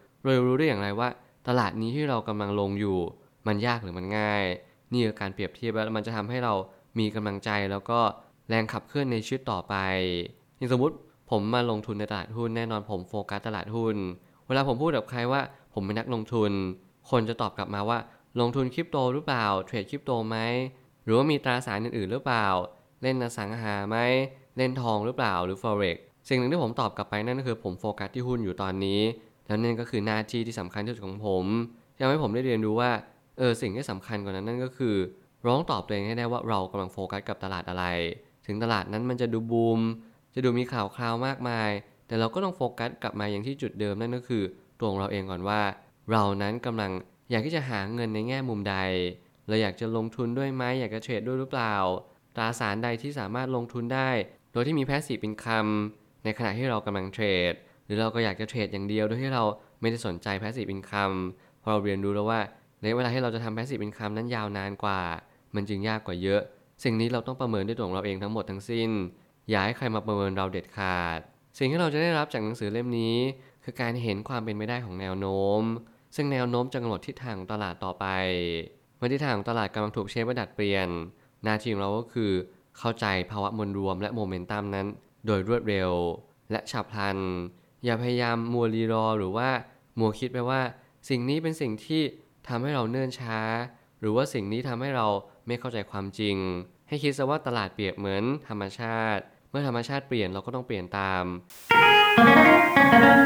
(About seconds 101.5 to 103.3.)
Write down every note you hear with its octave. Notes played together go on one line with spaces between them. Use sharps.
A#4
G#4
A#3
C#4
D#4
F4
C#4
A#3
C#4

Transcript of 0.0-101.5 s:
เรารู้ได้อย่างไรว่าตลาดนี้ที่เรากำลังลงอยู่มันยากหรือมันง่ายนี่คือการเปรียบเทียบแล้วมันจะทำให้เรามีกำลังใจแล้วก็แรงขับเคลื่อนในชีวิตต่อไปอย่างสมมติผมมาลงทุนในตลาดหุ้นแน่นอนผมโฟกัสตลาดหุ้นเวลาผมพูดกับใครว่าผมเป็นนักลงทุนคนจะตอบกลับมาว่าลงทุนคริปโตหรือเปล่า เทรดคริปโตไหมหรือว่ามีตราสารอื่นๆหรือเปล่าเล่นอสังหาไหม เล่นทองหรือเปล่า หรือ forex สิ่งหนึ่งที่ผมตอบกลับไปนั่นก็คือผมโฟกัสที่หุ้นอยู่ตอนนี้แล้วนั่นก็คือหน้าที่ที่สำคัญที่สุดของผมทำให้ผมได้เรียนรู้ว่าเออ สิ่งที่สำคัญกว่านั้นนั่นก็คือร้องตอบตัวเองให้ได้ว่าเรากำลังโฟกัสกับตลาดอะไรถึงตลาดนั้นมันจะดูบูมจะดูมีข่าวคราวมากมายแต่เราก็ต้องโฟกัสกลับมาอย่างที่จุดเดิมนั่นก็คือตัวของเราเองก่อนว่าเรานั้นกำลังอยากที่จะหาเงินในแง่มุมใดเราอยากจะลงทุนด้วยไหมอยากจะเทรดด้วยหรือเปล่าตราสารใดที่สามารถลงทุนได้ โดยที่มี passive income ในขณะที่เรากำลังเทรดหรือเราก็อยากจะเทรดอย่างเดียวโดยที่เรา ไม่ได้สนใจ passive income พอเราเรียนรู้แล้วว่า ในเวลาที่เราจะทำ passive income นั้นยาวนานกว่า มันจึงยากกว่าเยอะสิ่งนี้เราต้องประเมินด้วยตัวของเราเองทั้งหมดทั้งสิ้นอย่าให้ใครมาประเมินเราเด็ดขาดสิ่งที่เราจะได้รับจากหนังสือเล่มนี้คือการเห็นความเป็นไปได้ของแนวโน้มซึ่งแนวโน้มจะกำหนดทิศทางของตลาดต่อไปเมื่อทิศทางของตลาดกำลังถูกเชฟและดัดเปลี่ยนหน้าที่ของเราก็คือเข้าใจภาวะมวลรวมและโมเมนตัมนั้นโดยรวดเร็วและฉับพลันอย่าพยายามมัวรีรอหรือว่ามัวคิดไปว่าสิ่งนี้เป็นสิ่งที่ทำให้เราเนิ่นช้าหรือว่าสิ่งนี้ทำให้เราไม่เข้าใจความจริงให้คิดซะว่าตลาดเปรียบเหมือนธรรมชาติมื่อธรรมชาติเปลี่ยนเราก็ต้องเปลี่ยนตาม